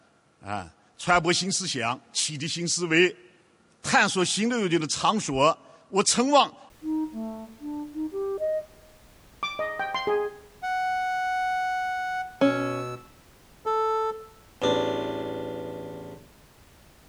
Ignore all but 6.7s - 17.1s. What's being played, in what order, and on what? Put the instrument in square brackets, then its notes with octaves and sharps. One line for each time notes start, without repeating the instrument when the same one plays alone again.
[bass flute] D#4
A3
D4
D#4
G4
D#5
[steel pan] D6
D#5
G5
C6
G#4
[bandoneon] F#5
[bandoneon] B2 E6 [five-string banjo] C#4
[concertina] A4
[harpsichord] A1 E2 D4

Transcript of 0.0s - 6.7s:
啊，传播新思想，启迪新思维，探索新的有的场所。我承望